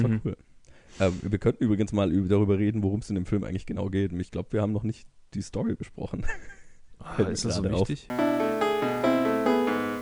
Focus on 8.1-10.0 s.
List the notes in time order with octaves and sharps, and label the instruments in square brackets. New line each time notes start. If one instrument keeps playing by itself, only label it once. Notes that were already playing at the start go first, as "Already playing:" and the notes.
Already playing: [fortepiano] B2
[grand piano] D4 [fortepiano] E4
[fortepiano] A3
G#4
B2
[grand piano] C4 [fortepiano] E4
[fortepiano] A3
[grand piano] B3 [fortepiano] G#4
[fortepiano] G#2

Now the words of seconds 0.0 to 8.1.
war cool. Ähm, wir könnten übrigens mal darüber reden, worum es in dem Film eigentlich genau geht. Und ich glaube, wir haben noch nicht die Story besprochen. Ah, ist das so wichtig?